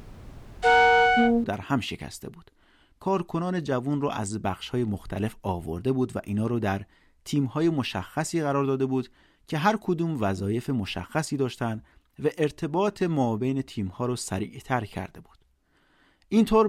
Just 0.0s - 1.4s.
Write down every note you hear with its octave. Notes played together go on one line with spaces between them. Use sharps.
A#4 F#5
A#3